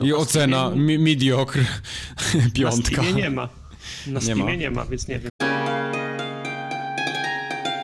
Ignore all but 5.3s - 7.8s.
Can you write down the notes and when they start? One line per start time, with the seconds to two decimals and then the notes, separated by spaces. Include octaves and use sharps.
5.40 C#3 G3 A#3 G#5
5.66 F5
5.93 D#5
6.19 F5
6.45 G5
6.71 G5
6.98 G#5
7.07 G5
7.15 G#5
7.24 A#5
7.51 G5
7.65 F5